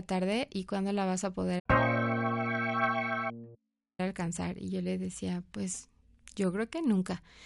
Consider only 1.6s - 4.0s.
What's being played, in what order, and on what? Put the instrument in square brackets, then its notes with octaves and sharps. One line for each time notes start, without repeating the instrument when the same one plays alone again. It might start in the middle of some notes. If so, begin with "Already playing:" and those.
[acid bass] A#2 [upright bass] A#3 [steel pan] C#4 C5 D#5 [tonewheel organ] E5 G5 C#6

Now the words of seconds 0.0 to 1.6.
tarde y cuándo la vas a poder